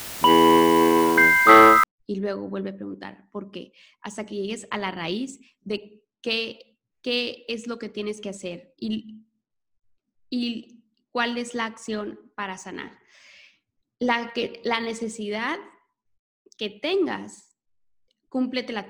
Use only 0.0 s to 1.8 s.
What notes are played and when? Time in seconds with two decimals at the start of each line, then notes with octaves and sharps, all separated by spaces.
0.24 E2 B5 F#7
1.18 G6 C7
1.47 A2 D#6 E6 B6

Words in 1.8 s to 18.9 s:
Y luego vuelve a preguntar por qué, hasta que llegues a la raíz de qué, qué es lo que tienes que hacer y, y cuál es la acción para sanar. La, que, la necesidad que tengas, cúmpletela